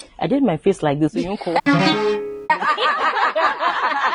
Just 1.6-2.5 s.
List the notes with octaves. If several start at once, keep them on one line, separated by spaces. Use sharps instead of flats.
C#4
E3
F#3
D#4
G#3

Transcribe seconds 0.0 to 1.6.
I did my face like this, so you don't call me.